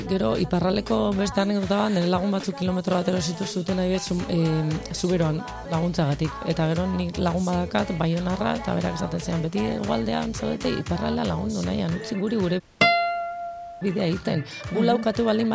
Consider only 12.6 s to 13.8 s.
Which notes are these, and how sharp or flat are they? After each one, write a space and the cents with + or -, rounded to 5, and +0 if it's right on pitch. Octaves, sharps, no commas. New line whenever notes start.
F5 -20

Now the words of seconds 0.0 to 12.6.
gero, iparraleko beste anekdota bat, nire lagun batzuk kilometro bat erositu zuten nahi betzu, e, zuberoan laguntzagatik. Eta gero nik lagun badakat, baionarra, eta berak esaten zean, beti egualdean zaudete, iparralea lagundu nahian, utzi guri gure